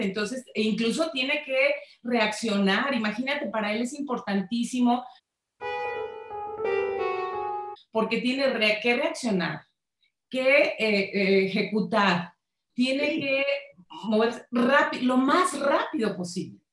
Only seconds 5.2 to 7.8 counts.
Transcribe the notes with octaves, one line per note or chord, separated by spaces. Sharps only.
G#4 B4
A#4
A4
G#4
A4
A4
G4 G#4 A#4
B4
A#4
F#4 A4
G#4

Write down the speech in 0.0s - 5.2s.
Entonces, e incluso tiene que reaccionar. Imagínate, para él es importantísimo